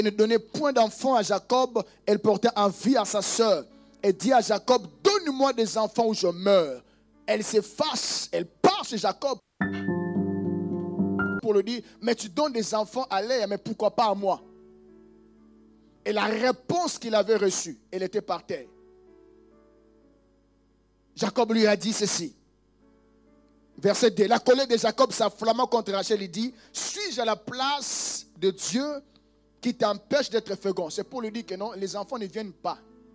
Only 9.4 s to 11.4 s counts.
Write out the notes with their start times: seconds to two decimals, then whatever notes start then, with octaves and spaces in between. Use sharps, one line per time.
9.60 G2 A6
9.88 F3
10.16 G2
10.44 F3
10.71 F3
10.99 G2
11.19 F6